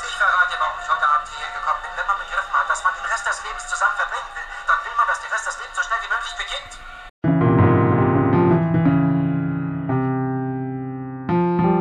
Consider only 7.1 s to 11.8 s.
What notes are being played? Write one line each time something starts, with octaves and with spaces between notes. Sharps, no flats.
E3
C#3
A#2
C3
G#2
A#2
A#2
C3
C#3
F3
E3
E3
C#3
C3
F3
F3
G3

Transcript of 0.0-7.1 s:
Ich verrate warum ich heute Abend hierher gekommen bin. Wenn man begriffen hat, dass man den Rest des Lebens zusammen verbringen will, dann will man, dass der Rest des Lebens so schnell wie möglich beginnt.